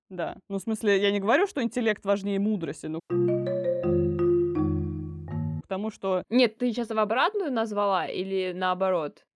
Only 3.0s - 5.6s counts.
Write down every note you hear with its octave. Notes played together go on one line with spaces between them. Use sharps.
C3 G3 A#3 F4
D#5
C#5
C5
F2 D#3 G#3 F4
F4
F2 D#3 G#3 D#4
G2 D#3 A#3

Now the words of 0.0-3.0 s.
да. Ну, в смысле, я не говорю, что интеллект важнее мудрости, но